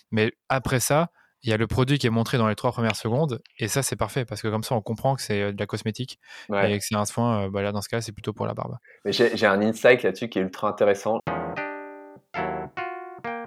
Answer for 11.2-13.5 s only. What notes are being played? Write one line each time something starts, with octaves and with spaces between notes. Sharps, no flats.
E2 D#3 F3 G#3 C#4
D4 G4 D#5
D#2 F#3 E4 A4 F5
F4 F#4
A#3 G5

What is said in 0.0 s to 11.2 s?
Mais après ça, il y a le produit qui est montré dans les trois premières secondes. Et ça, c'est parfait parce que comme ça, on comprend que c'est euh, de la cosmétique et que c'est un soin. Euh, bah là, dans ce cas, c'est plutôt pour la barbe. Mais j'ai un insight là-dessus qui est ultra intéressant.